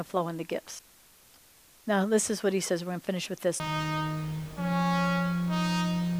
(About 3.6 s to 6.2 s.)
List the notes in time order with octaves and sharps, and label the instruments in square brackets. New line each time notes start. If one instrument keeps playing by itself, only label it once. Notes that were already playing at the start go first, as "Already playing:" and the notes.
Already playing: [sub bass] D#3 [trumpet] D#4
[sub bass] F3 [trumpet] C#4
[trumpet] D#4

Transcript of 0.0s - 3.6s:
flow in the gifts. Now, this is what he says. We're going to finish with this.